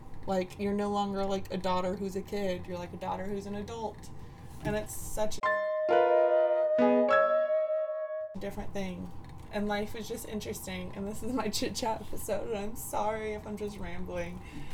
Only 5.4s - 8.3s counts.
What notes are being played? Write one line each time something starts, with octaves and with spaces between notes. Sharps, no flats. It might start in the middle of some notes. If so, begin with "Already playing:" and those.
D#5 C6 A6
F4 A#4 B4
B3 G#4
C#5 E6 G#6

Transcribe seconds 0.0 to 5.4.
Like you're no longer like a daughter who's a kid, you're like a daughter who's an adult. And it's such a